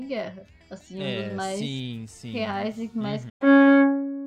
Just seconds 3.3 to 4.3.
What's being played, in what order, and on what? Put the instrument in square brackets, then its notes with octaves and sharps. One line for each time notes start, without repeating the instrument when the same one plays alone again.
[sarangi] C#4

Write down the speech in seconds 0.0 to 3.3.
guerra. Assim, é, um dos mais sim, sim. reais e mais uhum.